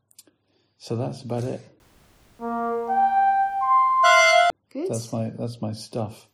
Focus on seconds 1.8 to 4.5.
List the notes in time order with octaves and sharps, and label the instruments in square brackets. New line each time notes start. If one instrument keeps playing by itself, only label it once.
[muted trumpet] A#3
G5
C6
[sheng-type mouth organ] E5 F5 F#6